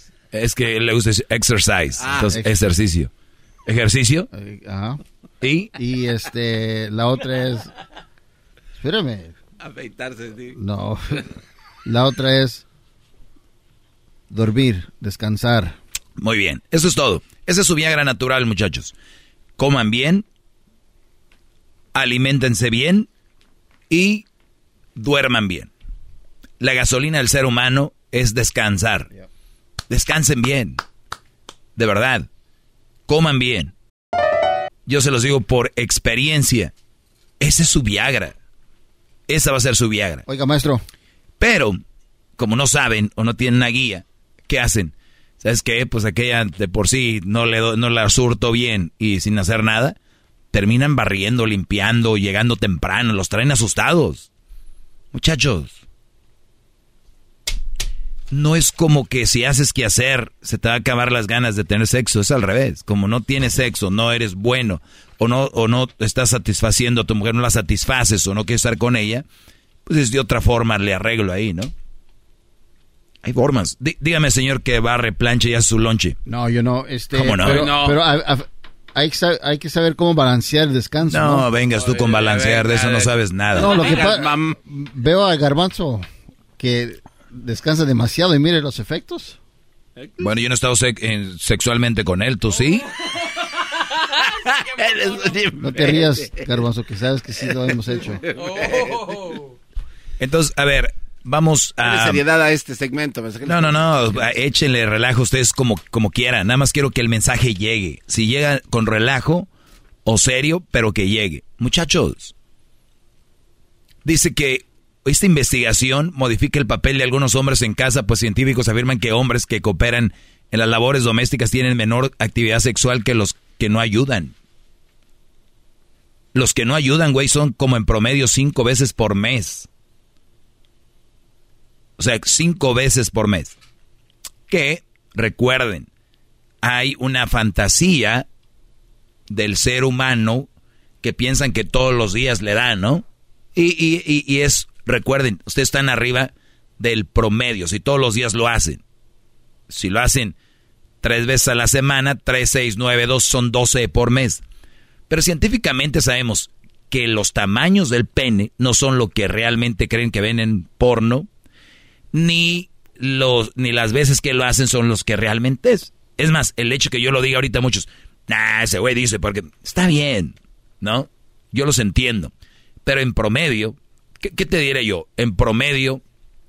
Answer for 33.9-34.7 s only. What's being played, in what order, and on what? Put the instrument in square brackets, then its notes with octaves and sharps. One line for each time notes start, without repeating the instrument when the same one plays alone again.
[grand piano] F5
D5
D#5
E5
F#5